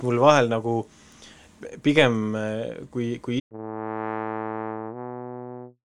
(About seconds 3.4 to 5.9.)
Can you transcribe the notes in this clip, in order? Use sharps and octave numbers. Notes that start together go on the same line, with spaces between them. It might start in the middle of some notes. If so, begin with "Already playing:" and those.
A2
B2